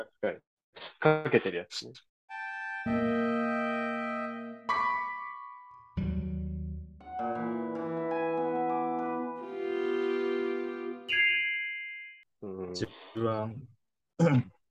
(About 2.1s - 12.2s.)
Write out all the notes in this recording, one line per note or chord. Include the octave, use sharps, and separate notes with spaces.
G5 A5
A#3 D#5 E5 G5
B5 C#6 D6 B6
D#2 F#3 G3
F#5
A#2
E3
E3
E5
G#5
B3
E5
D6
B4
B3 F4 G4
G#6 C7 D7 D#7 F7 F#7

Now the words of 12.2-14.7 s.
うん。自分、